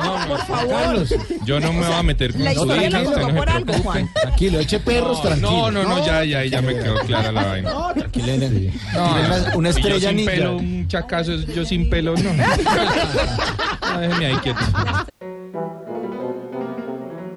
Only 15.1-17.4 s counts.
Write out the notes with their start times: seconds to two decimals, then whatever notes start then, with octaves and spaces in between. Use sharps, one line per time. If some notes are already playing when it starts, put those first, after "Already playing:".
15.21 F#3
15.54 E3 G3
15.87 A#2 G#3
15.95 A3
16.03 G3
16.12 B3
16.20 B2 C4
16.52 C3 B3
16.61 A#3
16.69 B3
16.77 A#3
16.85 C3 A3
17.02 F#3
17.10 E3
17.18 F#3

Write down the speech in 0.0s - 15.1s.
No, no, Por favor. Carlos, Yo no me voy a meter con La su hija, no se por algo, preocupe. Juan. tranquilo, eche perros, tranquilo. No, no, no, ya, ya, ya me quedó clara la vaina. No, tranquilo. No, una y yo estrella sin pelo, un chacazo, yo sin pelo, no. No, déjeme ahí quieto.